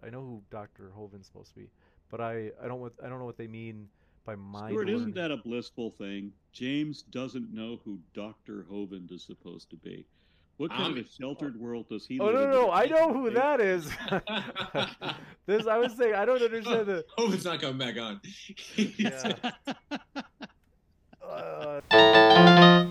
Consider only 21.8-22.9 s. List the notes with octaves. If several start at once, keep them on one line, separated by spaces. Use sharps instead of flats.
A2 A5
A#5
A2 A5
G5
F3
F5
F3 D#5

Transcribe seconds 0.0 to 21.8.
I know who Dr. Hovind's supposed to be, but I I don't what I don't know what they mean by mind Stuart, isn't that a blissful thing? James doesn't know who Dr. Hovind is supposed to be. What kind Um, of a sheltered world does he Oh live no in? no! that I know who that is. this I was saying I don't understand the. Hope it's not coming back on. Yeah. Uh,